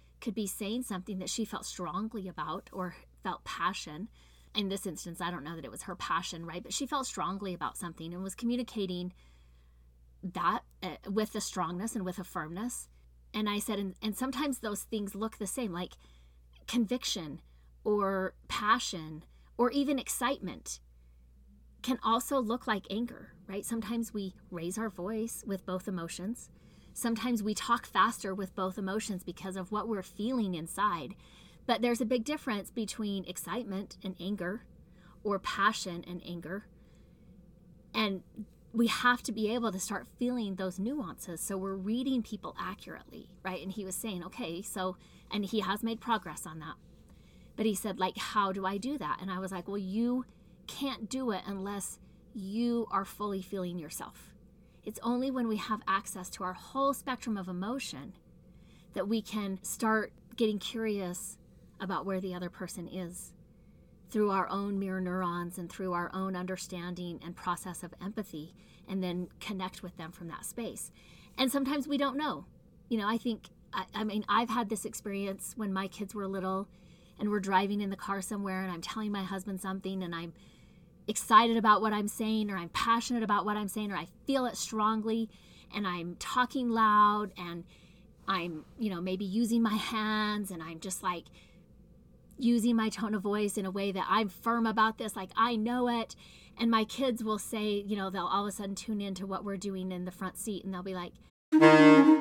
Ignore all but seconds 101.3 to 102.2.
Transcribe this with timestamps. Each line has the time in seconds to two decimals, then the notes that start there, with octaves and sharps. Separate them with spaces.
101.52 D#4
101.60 D#3 E4
101.70 D#4
101.78 D4
101.95 C#4
102.05 D#4